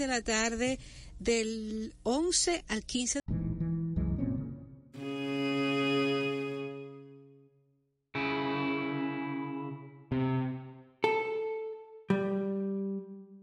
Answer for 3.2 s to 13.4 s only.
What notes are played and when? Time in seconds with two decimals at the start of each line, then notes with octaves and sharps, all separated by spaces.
3.28 D1 A#1 G#2 E3
3.60 E3
3.96 C2 F#2 E3 G#3
4.18 G1 A#2 C4 C#4
4.38 C#3
4.99 C#3 G#4
8.15 C#3 E4
10.12 C3
11.04 A4
12.10 G3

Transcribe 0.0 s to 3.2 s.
de la tarde del 11 al 15